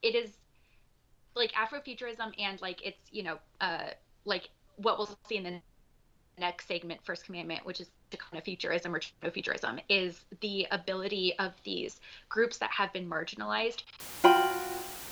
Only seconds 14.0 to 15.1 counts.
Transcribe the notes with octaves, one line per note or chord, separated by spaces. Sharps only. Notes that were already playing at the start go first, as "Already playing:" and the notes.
F4 F#4 G5 B5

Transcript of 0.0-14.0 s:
it is like afrofuturism and like it's you know uh like what we'll see in the next segment first commandment which is to kind of futurism or futurism is the ability of these groups that have been marginalized